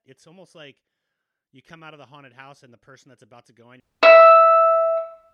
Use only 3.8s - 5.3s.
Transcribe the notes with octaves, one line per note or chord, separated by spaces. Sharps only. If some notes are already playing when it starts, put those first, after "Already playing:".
E5 E6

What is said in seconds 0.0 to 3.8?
It's almost like you come out of the haunted house and the person that's about to go in,